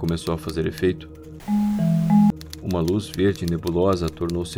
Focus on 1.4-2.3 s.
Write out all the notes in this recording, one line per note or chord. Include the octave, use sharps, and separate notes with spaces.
G#3
E3
G#3